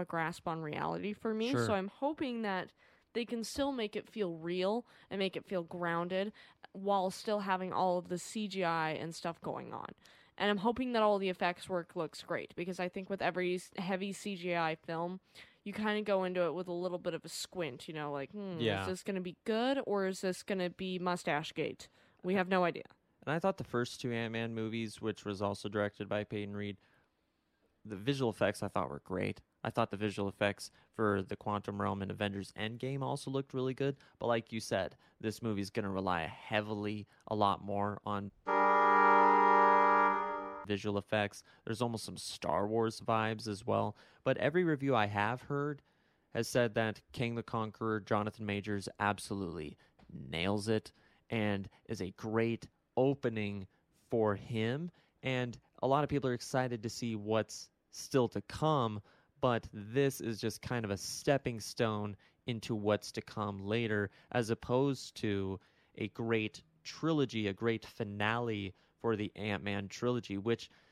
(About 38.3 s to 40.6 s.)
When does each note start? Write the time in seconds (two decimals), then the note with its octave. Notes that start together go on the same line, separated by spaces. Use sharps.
38.47 G3 D4 G#4 A#4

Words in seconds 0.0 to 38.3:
grasp on reality for me. Sure. So I'm hoping that they can still make it feel real and make it feel grounded while still having all of the CGI and stuff going on. And I'm hoping that all the effects work looks great because I think with every heavy CGI film, you kind of go into it with a little bit of a squint, you know, like, hmm, Yeah. is this going to be good or is this going to be Mustache Gate? We have no idea. And I thought the first two Ant Man movies, which was also directed by Peyton Reed, the visual effects I thought were great. I thought the visual effects for the Quantum Realm and Avengers Endgame also looked really good. But like you said, this movie is going to rely heavily, a lot more on